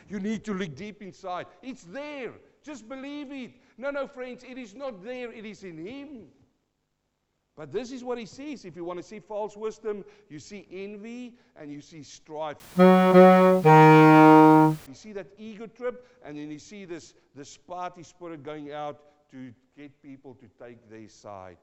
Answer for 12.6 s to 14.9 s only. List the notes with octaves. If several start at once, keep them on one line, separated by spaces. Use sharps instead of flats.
F#3
F#3
D#3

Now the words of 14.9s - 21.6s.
You see that ego trip, and then you see this, this party spirit going out to get people to take their side.